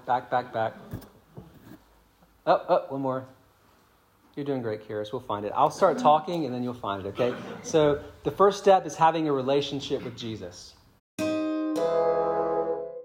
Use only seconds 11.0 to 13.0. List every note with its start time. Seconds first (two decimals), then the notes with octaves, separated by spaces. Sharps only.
11.19 D#4 G4 C5
11.76 C#2 E3 B4 C5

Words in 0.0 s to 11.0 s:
Back, back, back. Oh, oh, one more. You're doing great, Karis. We'll find it. I'll start talking and then you'll find it, okay? So, the first step is having a relationship with Jesus.